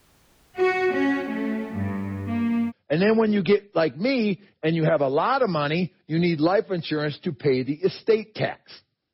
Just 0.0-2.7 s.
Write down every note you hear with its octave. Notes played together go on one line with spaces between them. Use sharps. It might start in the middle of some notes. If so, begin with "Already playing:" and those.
F#4
C#4
A3
G2
A#3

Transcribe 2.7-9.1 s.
And then when you get like me and you have a lot of money, you need life insurance to pay the estate tax.